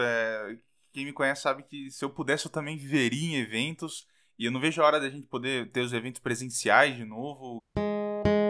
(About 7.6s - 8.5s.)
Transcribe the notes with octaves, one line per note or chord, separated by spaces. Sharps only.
G#3
G#3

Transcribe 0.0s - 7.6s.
É... Quem me conhece sabe que se eu pudesse eu também viveria em eventos. E eu não vejo a hora da gente poder ter os eventos presenciais de novo,